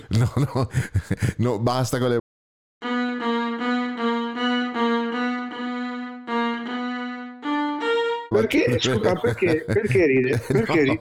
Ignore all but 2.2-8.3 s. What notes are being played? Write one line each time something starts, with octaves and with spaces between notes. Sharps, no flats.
B3
A#3
B3
A#3
B3
A#3
B3
B3
A#3
B3
D4
A#4